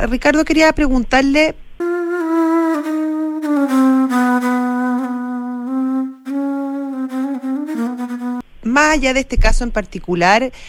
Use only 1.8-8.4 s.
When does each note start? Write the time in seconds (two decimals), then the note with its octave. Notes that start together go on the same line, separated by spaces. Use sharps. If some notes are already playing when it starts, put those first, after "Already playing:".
Already playing: F4
2.21 E4
2.75 D4
2.83 D#4
3.42 D#4
3.46 D4
3.57 C#4
3.68 C4
4.09 B3
4.41 B3
4.99 C4
5.04 B3
5.67 C4
6.26 C4
6.30 C#4
6.93 C4
7.09 C4
7.24 C#4
7.35 B3
7.41 C4
7.56 D4
7.66 D#4
7.76 A#3
7.87 B3
7.97 B3
8.08 B3
8.19 B3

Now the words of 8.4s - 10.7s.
más allá de este caso en particular,